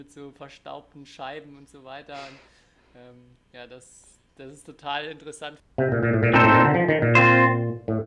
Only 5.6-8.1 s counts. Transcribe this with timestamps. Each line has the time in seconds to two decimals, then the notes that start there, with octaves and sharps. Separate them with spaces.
5.78 C3
5.92 A#2
6.03 A#2
6.13 A2
6.23 A#2
6.33 A#2 C4 D#4 A4 C5
6.44 A2
6.54 A#2
6.64 D3
6.74 F3
6.89 D#3
7.02 A#2
7.15 C4 F4 C5
7.88 A2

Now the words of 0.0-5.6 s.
mit so verstaubten Scheiben und so weiter. Und, ähm, ja, das, das ist total interessant,